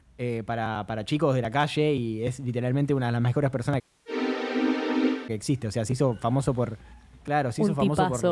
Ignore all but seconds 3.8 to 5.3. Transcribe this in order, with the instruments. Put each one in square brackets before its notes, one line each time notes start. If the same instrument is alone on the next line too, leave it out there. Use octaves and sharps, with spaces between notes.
[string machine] B3 C4 D#4 G4 A4 A#4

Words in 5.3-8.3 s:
que existe. O sea, se hizo famoso por... Claro, se Un hizo famoso tipazo.